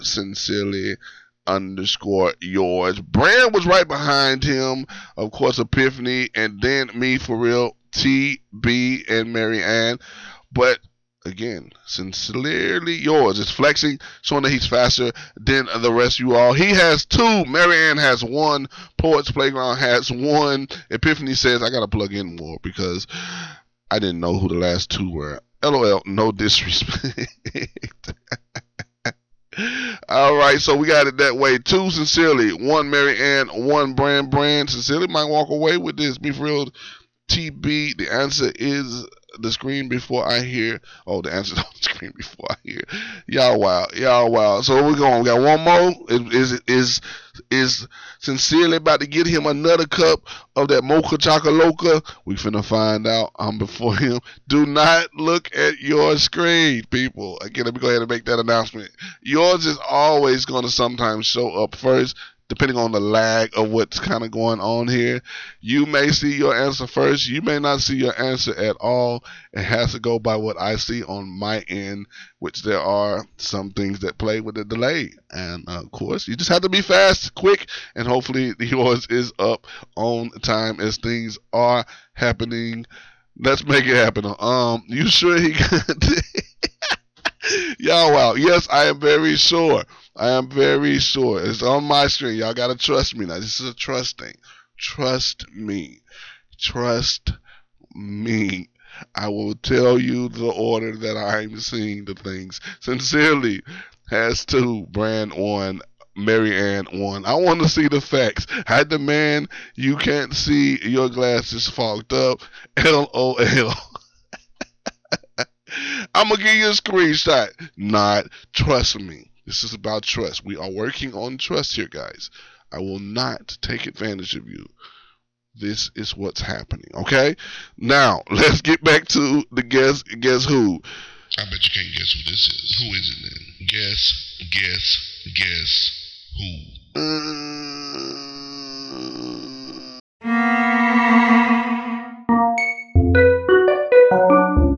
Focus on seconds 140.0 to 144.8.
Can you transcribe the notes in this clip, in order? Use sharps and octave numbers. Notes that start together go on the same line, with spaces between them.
A#3 B3
A#3
C#7
F2
B4
F#4
D5
B4
F#3
D4
C#2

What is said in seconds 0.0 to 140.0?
Sincerely underscore yours. Brand was right behind him. Of course, Epiphany and then me for real. T, B, and Mary Ann. But again, sincerely yours. It's flexing, showing that he's faster than the rest of you all. He has two. Marianne has one. Poets Playground has one. Epiphany says, I gotta plug in more because I didn't know who the last two were. LOL, no disrespect. All right, so we got it that way. Two sincerely, one Mary Ann, one Brand Brand. Sincerely might walk away with this. Be real. TB, the answer is the screen before I hear. Oh, the answer's on the screen before I hear. Y'all wow, y'all wow. So we're going. We got one more. Is is is is sincerely about to get him another cup of that mocha chocoloca? We finna find out. I'm before him. Do not look at your screen, people. Again, let me go ahead and make that announcement. Yours is always gonna sometimes show up first. Depending on the lag of what's kind of going on here. You may see your answer first. You may not see your answer at all. It has to go by what I see on my end, which there are some things that play with the delay. And uh, of course, you just have to be fast, quick, and hopefully yours is up on time as things are happening. Let's make it happen. Um, you sure he got Y'all, wow. Yes, I am very sure. I am very sure. It's on my screen. Y'all gotta trust me now. This is a trust thing. Trust me. Trust me. I will tell you the order that I'm seeing the things. Sincerely has to brand one, Mary Ann one. I want to see the facts. Had the man you can't see your glasses fogged up. LOL. I'm gonna give you a screenshot. Not trust me. This is about trust. We are working on trust here, guys. I will not take advantage of you. This is what's happening. Okay. Now let's get back to the guess. Guess who? I bet you can't guess who this is. Who is it then? Guess, guess, guess who?